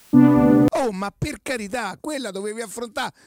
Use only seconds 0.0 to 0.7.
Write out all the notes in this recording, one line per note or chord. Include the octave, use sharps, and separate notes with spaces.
C3 B3 D4
D2